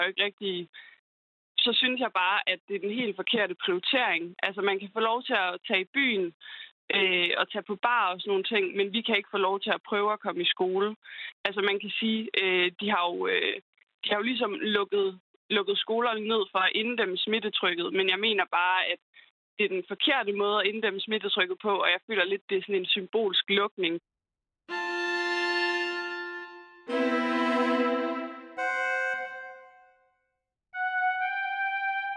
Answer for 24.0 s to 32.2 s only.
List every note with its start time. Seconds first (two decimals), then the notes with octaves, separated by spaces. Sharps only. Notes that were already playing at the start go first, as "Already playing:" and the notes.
24.69 F4 A5
26.89 B3 C4 E4
28.58 C5 F#5
30.73 F#5
31.21 G5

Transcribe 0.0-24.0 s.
jo ikke rigtig... Så synes jeg bare, at det er den helt forkerte prioritering. Altså, man kan få lov til at tage i byen, øh, og tage på bar og sådan nogle ting, men vi kan ikke få lov til at prøve at komme i skole. Altså man kan sige, øh, de har jo, øh, de har jo ligesom lukket, lukket skolerne ned for at inddæmme smittetrykket, men jeg mener bare, at det er den forkerte måde at inddæmme smittetrykket på, og jeg føler lidt, det er sådan en symbolsk lukning.